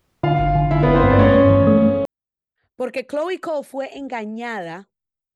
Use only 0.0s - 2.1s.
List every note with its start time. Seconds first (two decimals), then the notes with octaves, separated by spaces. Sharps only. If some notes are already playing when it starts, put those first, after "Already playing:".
0.23 D3 F4 F5
0.39 G#1
0.55 D3
0.71 D3 E4 E5
0.83 G#1 B3 B4
0.95 C4 C5
1.03 G2
1.10 D5
1.18 A3 C#4 C#5
1.35 G2
1.50 E3
1.67 A3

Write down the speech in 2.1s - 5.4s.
Porque Chloe Cole fue engañada